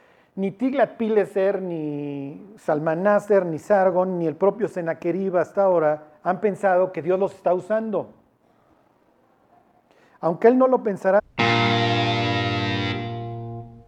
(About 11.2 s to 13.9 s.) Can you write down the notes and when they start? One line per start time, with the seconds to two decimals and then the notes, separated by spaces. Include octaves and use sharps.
11.39 G2 A#2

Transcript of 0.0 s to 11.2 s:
ni Tiglat-Pileser, ni Salmanaser, ni Sargon, ni el propio Sennacherib hasta ahora han pensado que Dios los está usando. Aunque él no lo pensará